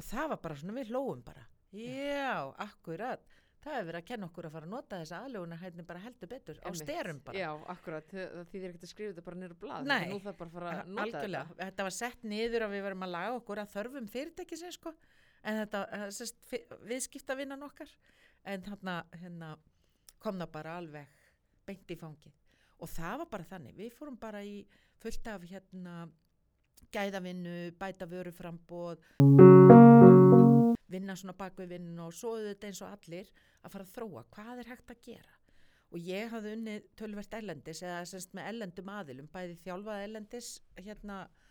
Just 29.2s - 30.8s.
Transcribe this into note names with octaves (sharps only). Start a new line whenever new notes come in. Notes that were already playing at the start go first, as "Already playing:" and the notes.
Already playing: C#3 C#4
F#3
A#3
F#3
A#3